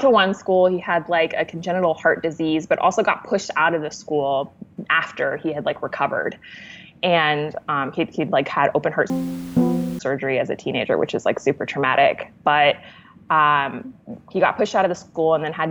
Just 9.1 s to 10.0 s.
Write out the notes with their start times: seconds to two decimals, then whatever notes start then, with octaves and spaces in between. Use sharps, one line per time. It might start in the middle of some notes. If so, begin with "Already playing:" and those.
Already playing: F3 C4
9.56 F3 B3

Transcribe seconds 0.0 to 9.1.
to one school he had like a congenital heart disease but also got pushed out of the school after he had like recovered and um, he'd, he'd like had open heart